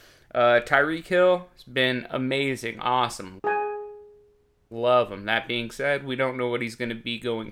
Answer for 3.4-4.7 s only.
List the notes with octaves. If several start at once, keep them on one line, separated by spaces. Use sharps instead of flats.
G#4 G#5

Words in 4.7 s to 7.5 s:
love him. That being said, we don't know what he's going to be going